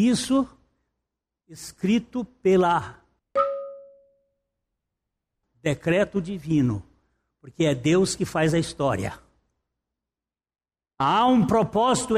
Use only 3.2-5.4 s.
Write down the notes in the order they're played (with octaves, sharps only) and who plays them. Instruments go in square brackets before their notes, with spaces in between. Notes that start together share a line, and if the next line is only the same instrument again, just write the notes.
[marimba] C#5 D#6 E6